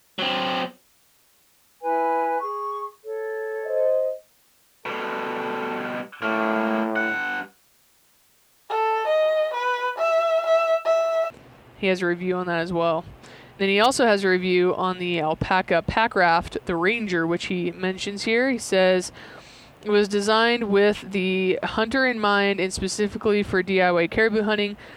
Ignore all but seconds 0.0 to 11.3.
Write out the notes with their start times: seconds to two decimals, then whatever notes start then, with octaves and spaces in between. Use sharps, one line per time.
0.19 F#3 C4
1.81 E4 B4 G#5
2.40 G#4 C#6
3.04 A4 C#5
3.65 C5 D#5
4.86 B2 G3 A4
6.22 A2 A3 A#3
6.96 G2 F#5
8.69 A4
9.07 D#5
9.54 B4
9.98 E5
10.46 E5
10.85 E5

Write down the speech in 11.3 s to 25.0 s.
He has a review on that as well. Then he also has a review on the Alpacka Pack Raft, the Ranger, which he mentions here. He says it was designed with the hunter in mind and specifically for DIY caribou hunting.